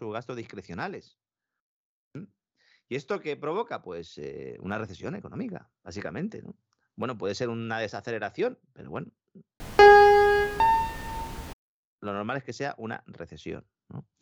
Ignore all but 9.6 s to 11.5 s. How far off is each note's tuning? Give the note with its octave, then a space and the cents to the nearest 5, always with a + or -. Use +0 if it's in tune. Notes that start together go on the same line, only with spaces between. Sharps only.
G#4 -25
A5 +40